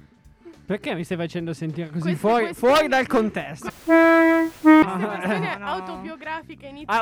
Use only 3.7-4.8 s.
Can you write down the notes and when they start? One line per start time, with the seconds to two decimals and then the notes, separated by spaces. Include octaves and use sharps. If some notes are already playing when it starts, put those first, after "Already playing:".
3.87 E4
4.64 D#4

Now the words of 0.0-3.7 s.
Perché mi stai facendo sentire così Queste fuori, questioni- fuori dal contesto?